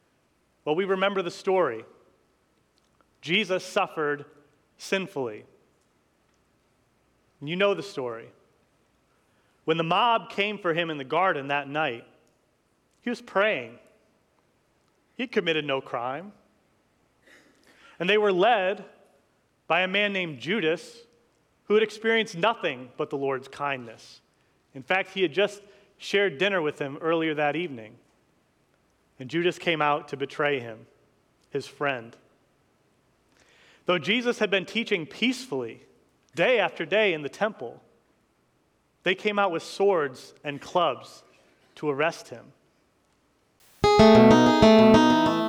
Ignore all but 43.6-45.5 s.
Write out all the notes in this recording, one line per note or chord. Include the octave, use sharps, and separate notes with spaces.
G#4
A3
B2
D#4
G#4
A3
B2
D#4
E3
A3